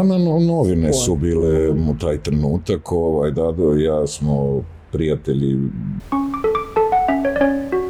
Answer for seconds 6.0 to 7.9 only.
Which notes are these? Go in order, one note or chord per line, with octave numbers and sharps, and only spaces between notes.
C#4 C#6
D6
A4
D6
A4 A5
F#5
C#4 E5
C#5
D5
C#4 C#5
F#4